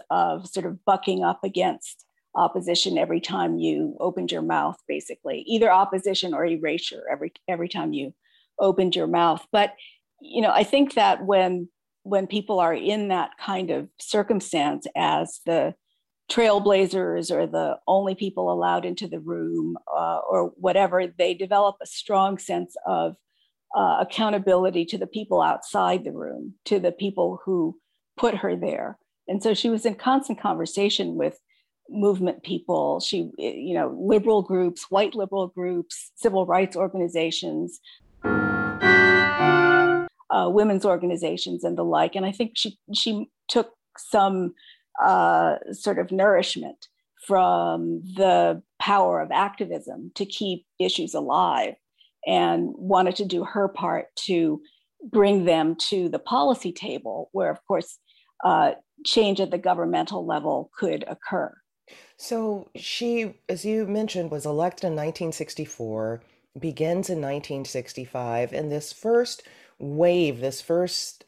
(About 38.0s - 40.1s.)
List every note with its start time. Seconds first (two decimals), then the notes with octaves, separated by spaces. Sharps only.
38.24 D#1 E2 G#2 F4
38.82 F#2 A2 G3 D4 F#4 G6 B6
39.39 B2 D3 F4 F#5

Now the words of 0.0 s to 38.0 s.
of sort of bucking up against opposition every time you opened your mouth, basically, either opposition or erasure every every time you opened your mouth. But you know, I think that when when people are in that kind of circumstance as the trailblazers or the only people allowed into the room uh, or whatever, they develop a strong sense of uh, accountability to the people outside the room, to the people who put her there. And so she was in constant conversation with movement people, she, you know, liberal groups, white liberal groups, civil rights organizations,